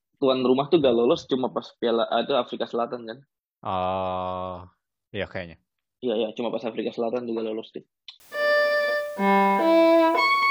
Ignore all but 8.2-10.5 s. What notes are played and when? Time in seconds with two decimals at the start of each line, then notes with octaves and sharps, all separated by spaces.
8.34 D5
9.18 G3
9.61 E4
10.17 C#6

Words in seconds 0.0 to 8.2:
tuan rumah tuh gak lolos cuma pas Piala itu Afrika Selatan kan? Ah, ya kayaknya. Iya ya, cuma pas Afrika Selatan juga lolos deh.